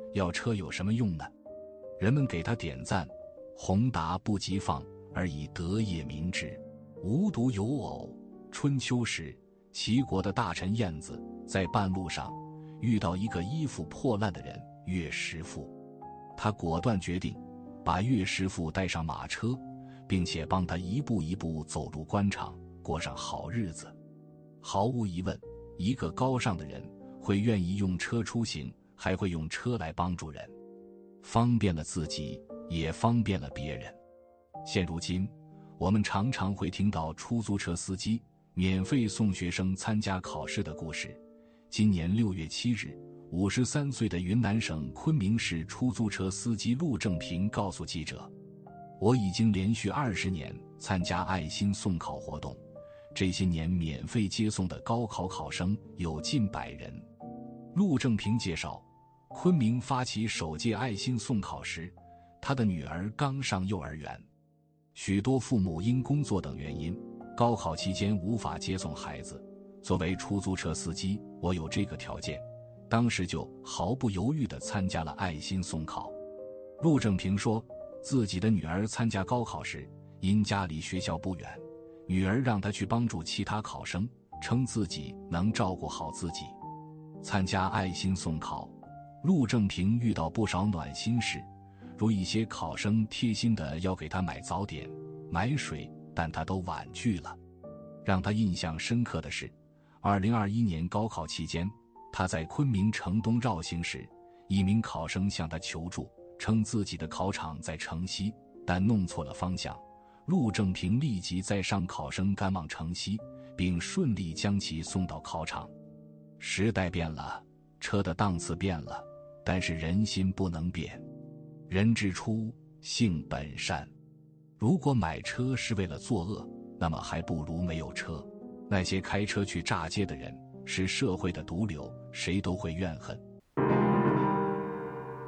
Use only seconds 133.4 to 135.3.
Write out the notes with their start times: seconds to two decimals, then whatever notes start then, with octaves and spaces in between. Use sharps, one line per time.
133.57 D2 C3 D#3 G3
133.69 F3 G#3
133.81 G3
133.93 F3
134.05 C2 C3 D#3 G3
134.16 G3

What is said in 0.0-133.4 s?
要车有什么用呢？”人们给他点赞。宏达不及放，而以德业民之。无独有偶，春秋时，齐国的大臣晏子在半路上遇到一个衣服破烂的人岳师傅，他果断决定把岳师傅带上马车，并且帮他一步一步走入官场，过上好日子。毫无疑问，一个高尚的人会愿意用车出行，还会用车来帮助人，方便了自己。也方便了别人。现如今，我们常常会听到出租车司机免费送学生参加考试的故事。今年六月七日，五十三岁的云南省昆明市出租车司机陆正平告诉记者：“我已经连续二十年参加爱心送考活动，这些年免费接送的高考考生有近百人。”陆正平介绍，昆明发起首届爱心送考时。他的女儿刚上幼儿园，许多父母因工作等原因，高考期间无法接送孩子。作为出租车司机，我有这个条件，当时就毫不犹豫地参加了爱心送考。陆正平说，自己的女儿参加高考时，因家离学校不远，女儿让他去帮助其他考生，称自己能照顾好自己。参加爱心送考，陆正平遇到不少暖心事。如一些考生贴心的要给他买早点、买水，但他都婉拒了。让他印象深刻的是，二零二一年高考期间，他在昆明城东绕行时，一名考生向他求助，称自己的考场在城西，但弄错了方向。陆正平立即载上考生赶往城西，并顺利将其送到考场。时代变了，车的档次变了，但是人心不能变。人之初，性本善。如果买车是为了作恶，那么还不如没有车。那些开车去炸街的人是社会的毒瘤，谁都会怨恨。